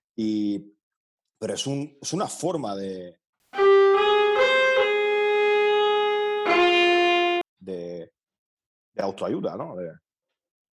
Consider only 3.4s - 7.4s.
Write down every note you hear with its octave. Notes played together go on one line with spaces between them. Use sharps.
G4
G#4
C5
G#4
F4